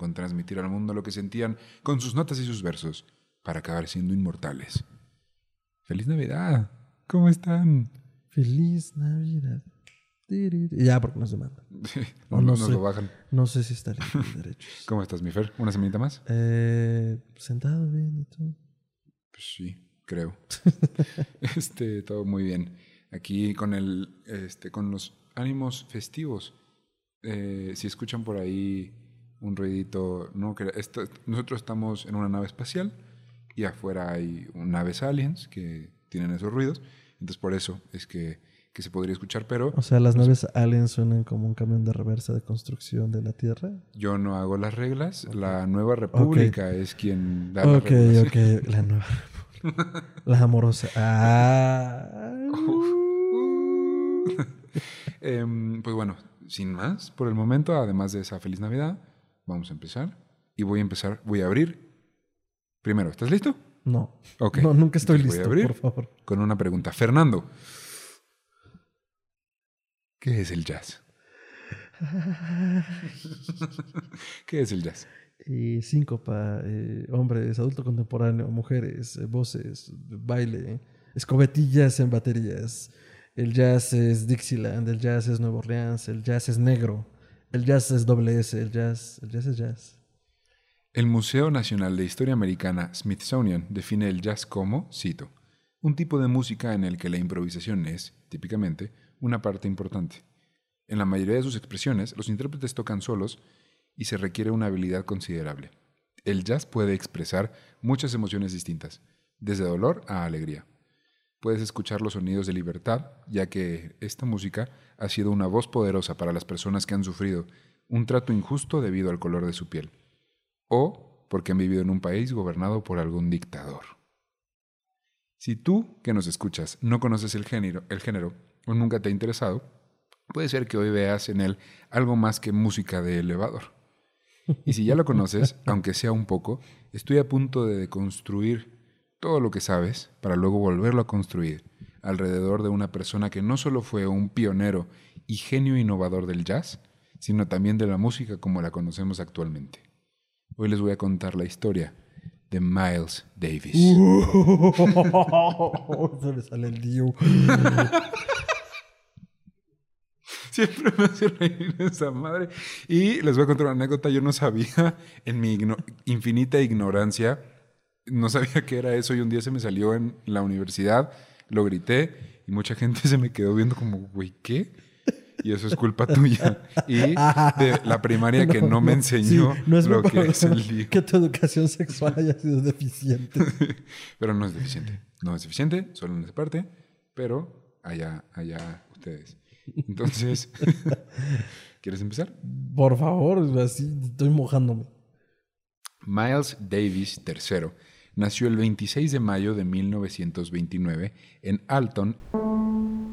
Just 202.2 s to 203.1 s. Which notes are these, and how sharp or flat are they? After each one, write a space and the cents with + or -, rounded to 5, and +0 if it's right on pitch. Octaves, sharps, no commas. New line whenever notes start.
A3 -15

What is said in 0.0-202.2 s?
con transmitir al mundo lo que sentían con sus notas y sus versos, para acabar siendo inmortales. ¡Feliz Navidad! ¿Cómo están? Feliz Navidad. Ya, porque nos demandan. no, no nos sé. lo bajan. No sé si está libre de derechos. ¿Cómo estás, mi Fer? ¿Una semanita más? Eh, sentado bien, ¿y tú? Pues sí, creo. este, todo muy bien. Aquí con el, este, con los ánimos festivos. Eh, si escuchan por ahí un ruidito, no, que esto- nosotros estamos en una nave espacial y afuera hay naves aliens que tienen esos ruidos. Entonces por eso es que, que se podría escuchar, pero O sea, las naves aliens suenan como un camión de reversa de construcción de la Tierra. yo no hago las reglas. La nueva república es quien da las Ok, reglas. ok. La nueva. La amorosa. Ah. Em, pues bueno, sin más, por el momento, además de esa feliz Navidad, vamos a empezar. Y voy a empezar, voy a abrir. Primero, ¿estás listo? No. Ok. No, nunca estoy Entonces voy a listo, abrir por favor. Con una pregunta. Fernando, ¿qué es el jazz? ¿Qué es el jazz? Y síncopa, eh, hombres, adulto contemporáneo, mujeres, voces, baile, escobetillas en baterías. El jazz es Dixieland, el jazz es Nueva Orleans, el jazz es negro, el jazz es doble S, el jazz, el jazz es jazz. El Museo Nacional de Historia Americana Smithsonian define el jazz como, cito, un tipo de música en el que la improvisación es, típicamente, una parte importante. En la mayoría de sus expresiones, los intérpretes tocan solos y se requiere una habilidad considerable. El jazz puede expresar muchas emociones distintas, desde dolor a alegría. Puedes escuchar los sonidos de libertad, ya que esta música ha sido una voz poderosa para las personas que han sufrido un trato injusto debido al color de su piel o porque han vivido en un país gobernado por algún dictador. Si tú que nos escuchas no conoces el género, o nunca te ha interesado, puede ser que hoy veas en él algo más que música de elevador. Y si ya lo conoces, aunque sea un poco, estoy a punto de deconstruir todo lo que sabes para luego volverlo a construir alrededor de una persona que no solo fue un pionero y genio innovador del jazz, sino también de la música como la conocemos actualmente. Hoy les voy a contar la historia de Miles Davis. Se me sale el Diu. Siempre me hace reír esa madre. Y les voy a contar una anécdota. Yo no sabía, en mi igno- infinita ignorancia, no sabía qué era eso. Y un día se me salió en la universidad, lo grité y mucha gente se me quedó viendo como, güey, ¿qué? Y eso es culpa tuya. Y de la primaria que no, me enseñó sí, no es lo que es el DIU. que tu educación sexual haya sido deficiente. Pero no es deficiente. No es deficiente, solo en esa parte. Pero allá, allá ustedes. Entonces, ¿quieres empezar? Por favor, así estoy mojándome. Miles Davis III nació el 26 de mayo de 1929 en Alton,